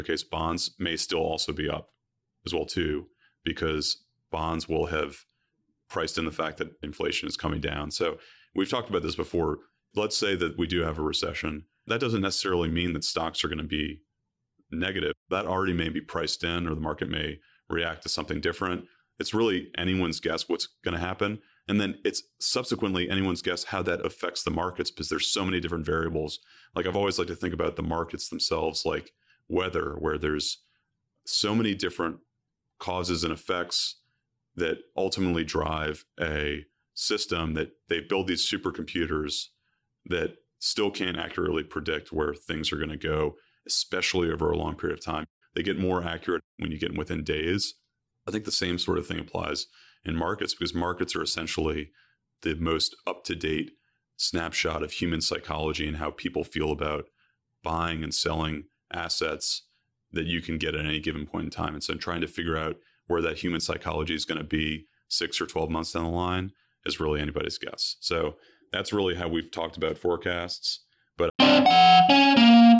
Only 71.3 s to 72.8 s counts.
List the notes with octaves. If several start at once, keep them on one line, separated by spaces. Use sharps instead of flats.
C4 D4
F3 F#5
C#4
A#3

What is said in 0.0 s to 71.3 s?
case, bonds may still also be up as well too, because bonds will have priced in the fact that inflation is coming down. So we've talked about this before. Let's say that we do have a recession. That doesn't necessarily mean that stocks are going to be negative. That already may be priced in, or the market may react to something different. It's really anyone's guess what's going to happen. And then it's subsequently anyone's guess how that affects the markets because there's so many different variables. Like I've always liked to think about the markets themselves like weather, where there's so many different causes and effects that ultimately drive a system that they build these supercomputers that still can't accurately predict where things are going to go, especially over a long period of time. They get more accurate when you get within days. I think the same sort of thing applies in markets because markets are essentially the most up to date snapshot of human psychology and how people feel about buying and selling assets that you can get at any given point in time. And so trying to figure out where that human psychology is going to be six or 12 months down the line is really anybody's guess. So that's really how we've talked about forecasts. But